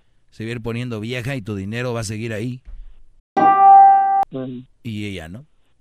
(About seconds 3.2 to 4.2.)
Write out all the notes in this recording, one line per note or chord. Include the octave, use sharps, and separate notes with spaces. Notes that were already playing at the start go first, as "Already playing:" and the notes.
G4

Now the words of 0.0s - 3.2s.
Se va a ir poniendo vieja y tu dinero va a seguir ahí.